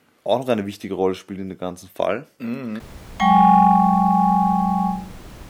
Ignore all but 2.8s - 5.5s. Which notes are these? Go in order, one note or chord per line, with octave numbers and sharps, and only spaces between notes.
F#3 G#3 G5 G#5 C#6